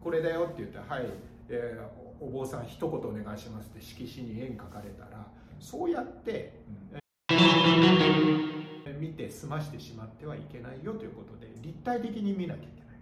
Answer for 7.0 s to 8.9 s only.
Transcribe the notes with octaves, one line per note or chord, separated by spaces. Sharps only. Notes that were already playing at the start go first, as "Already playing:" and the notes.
E3
F#3
E3
E3
F#3
D#3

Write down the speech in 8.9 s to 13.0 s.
えー見て済ましてしまってはいけないよということで立体的に見なきゃいけない。